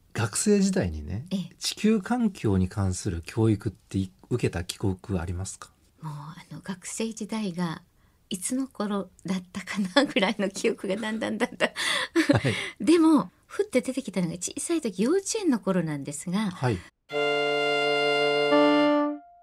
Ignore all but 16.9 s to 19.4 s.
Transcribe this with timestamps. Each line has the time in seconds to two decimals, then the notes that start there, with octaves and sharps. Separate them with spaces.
17.13 D3 F5
18.52 D4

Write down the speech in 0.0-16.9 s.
学生時代にねええ。地球環境に関する教育ってい受けた記憶はありますか？もうあの学生時代がいつの頃だったかなぐらいの記憶がだんだんだんだん。はい、 でもふって出てきたのが小さい時幼稚園の頃なんですがはい。